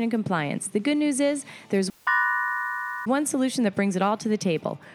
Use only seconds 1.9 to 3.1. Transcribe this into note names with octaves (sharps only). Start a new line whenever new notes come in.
B5 C6 D6 F#6 A6 A#6